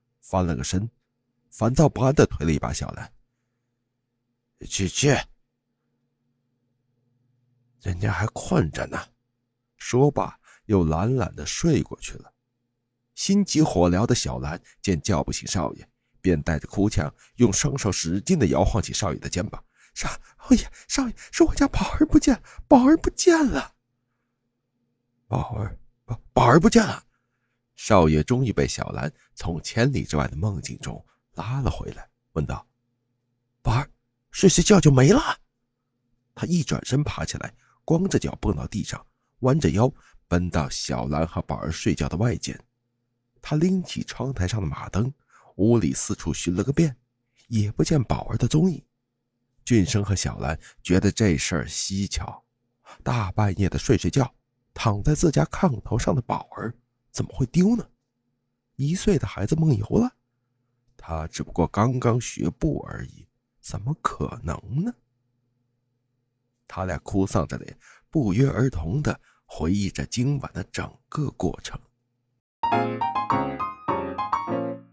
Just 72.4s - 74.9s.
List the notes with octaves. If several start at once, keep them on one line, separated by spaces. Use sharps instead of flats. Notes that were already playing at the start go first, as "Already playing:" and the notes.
A#5
A#2 G#3 C4 F5 G#5
G5 A#5
G#5 C6
C#2 C#3 G#3 C4 A#5 C#6
C6 D#6
F2 C#3 G3 C#4 A#5 C#6
G#5 C6
A#5 C#6
A#2 F3 A#3 C#4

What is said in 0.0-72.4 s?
翻了个身，烦躁不安的推了一把小兰。去去，人家还困着呢。说罢，又懒懒的睡过去了。心急火燎的小兰见叫不醒少爷。便带着哭腔，用双手使劲的摇晃起少爷的肩膀。少爷，少爷，是我家宝儿不见，宝儿不见了。宝儿，宝宝儿不见了。少爷终于被小兰从千里之外的梦境中拉了回来，问道：“宝儿，睡睡觉就没了？”他一转身爬起来，光着脚蹦到地上，弯着腰奔到小兰和宝儿睡觉的外间。他拎起窗台上的马灯。屋里四处寻了个遍，也不见宝儿的踪影。俊生和小兰觉得这事儿蹊跷，大半夜的睡睡觉，躺在自家炕头上的宝儿怎么会丢呢？一岁的孩子梦游了？他只不过刚刚学步而已，怎么可能呢？他俩哭丧着脸，不约而同地回忆着今晚的整个过程。